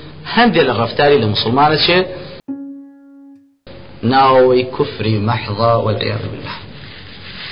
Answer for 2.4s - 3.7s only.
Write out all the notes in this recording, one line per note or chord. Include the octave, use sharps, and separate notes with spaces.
C#4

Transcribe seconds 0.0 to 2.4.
هندي لغفتاري لمسلمان شيء